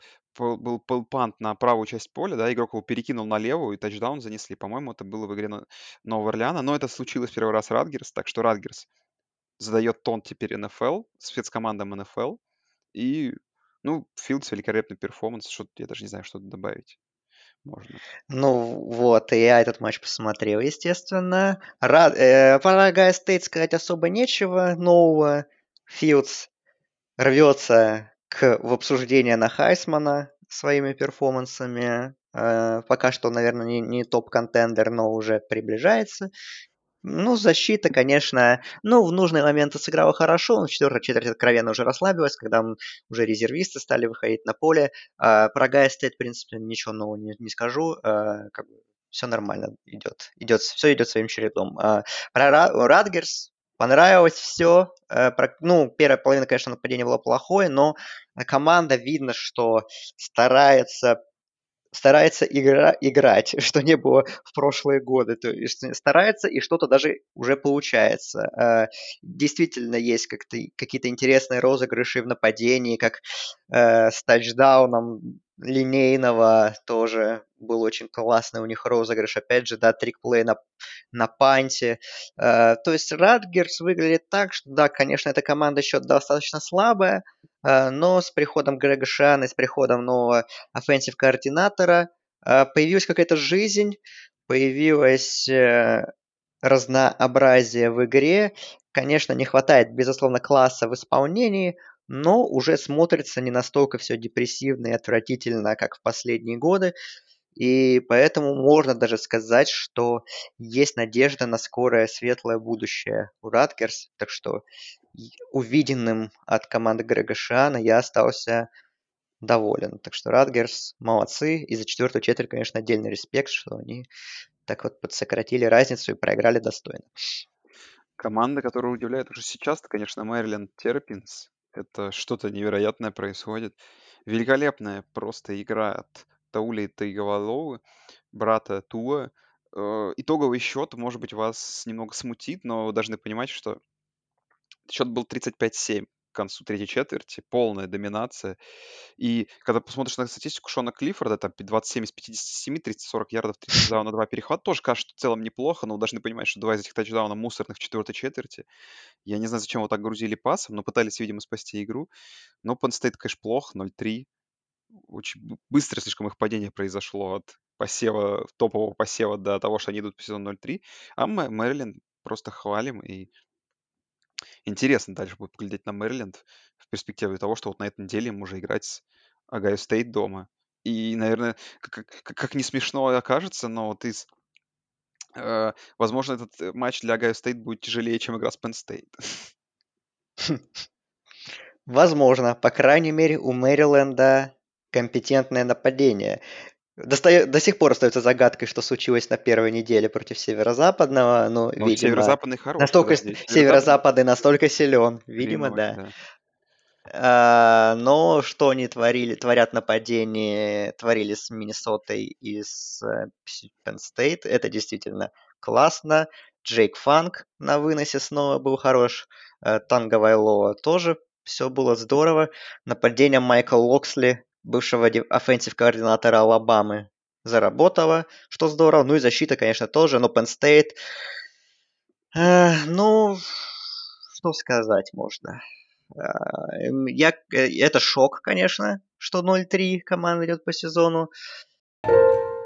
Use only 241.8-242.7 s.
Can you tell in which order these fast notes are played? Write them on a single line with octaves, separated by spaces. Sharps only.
A5 A#4 C5